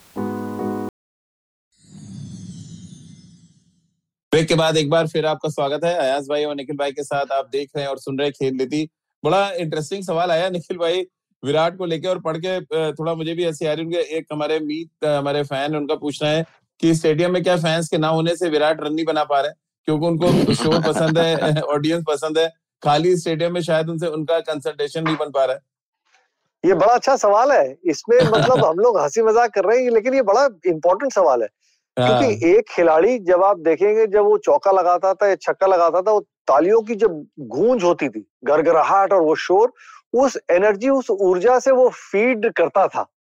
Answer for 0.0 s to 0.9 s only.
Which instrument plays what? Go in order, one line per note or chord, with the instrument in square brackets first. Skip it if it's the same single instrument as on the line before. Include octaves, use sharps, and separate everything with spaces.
[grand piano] G#2 G#3 B3 F#4
G#2 G#3 B3 F#4